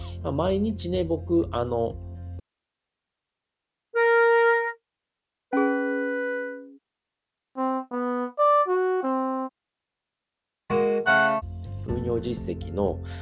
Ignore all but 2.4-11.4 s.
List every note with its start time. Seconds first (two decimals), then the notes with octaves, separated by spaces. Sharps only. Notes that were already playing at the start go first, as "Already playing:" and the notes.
3.95 A#4
5.53 C#4 G#4 B4
7.57 C4
7.92 B3
8.39 D5
8.68 F#4
9.03 C4
10.70 G#3 A#3 F#4
11.07 C#3 A3 F5 F#5